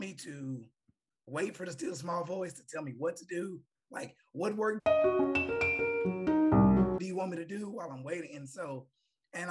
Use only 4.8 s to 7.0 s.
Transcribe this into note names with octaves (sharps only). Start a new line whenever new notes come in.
D#5
F#4
C#4
E7
A#4
D7
A#4
F#3
D#4
C2
F#3